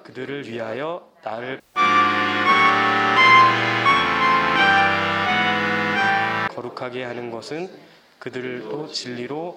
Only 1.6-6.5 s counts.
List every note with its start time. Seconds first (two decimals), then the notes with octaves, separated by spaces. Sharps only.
1.76 G#2 F3 A#3 D4 F#4 D6
2.45 A2 F#3 A#3 D4 G4 C#6
3.16 A#2 G3 B3 E4 G#4 C6
3.85 E2 C#3 F3 A3 C4 C#6
4.21 C6
4.55 G2 E3 G3 A#3 D4 G5
5.26 G#2 E3 G#3 B3 F#5
5.95 A2 E3 G3 G5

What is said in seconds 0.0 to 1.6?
그들을 위하여 나를